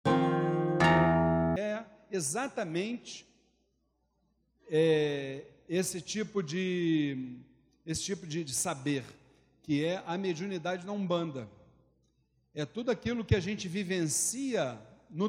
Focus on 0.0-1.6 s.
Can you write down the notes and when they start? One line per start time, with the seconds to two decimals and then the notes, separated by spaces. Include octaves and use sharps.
0.05 D#3 F3 C4
0.80 E2 A#5